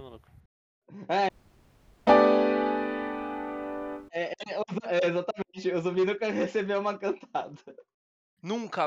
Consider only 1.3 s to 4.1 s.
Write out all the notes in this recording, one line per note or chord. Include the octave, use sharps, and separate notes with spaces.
A3 B3 D4 G4 D5 G#5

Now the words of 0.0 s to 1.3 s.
maluco? É,